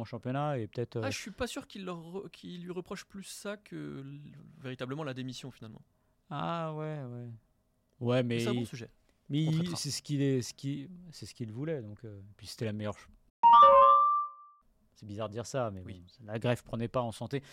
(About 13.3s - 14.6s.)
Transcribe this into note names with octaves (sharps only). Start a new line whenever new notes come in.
A#5
D6
C#5
C6
D6